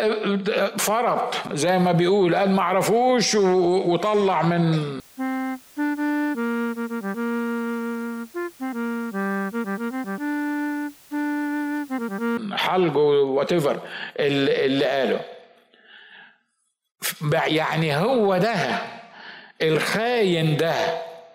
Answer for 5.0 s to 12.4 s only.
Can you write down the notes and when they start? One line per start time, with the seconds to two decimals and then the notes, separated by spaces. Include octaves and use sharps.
5.18 C4
5.77 D4
5.97 D4
6.36 A#3
6.76 A#3
6.89 A#3
7.02 G3
7.15 A#3
8.34 F4
8.60 C4
8.74 A#3
9.12 G3
9.53 A#3
9.65 G3
9.79 A#3
9.92 C4
10.05 G3
10.19 D4
11.11 D4
11.89 C4
11.99 A#3
12.09 G3
12.19 A#3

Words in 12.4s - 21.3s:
حلقه وات اللي قاله. يعني هو ده الخاين ده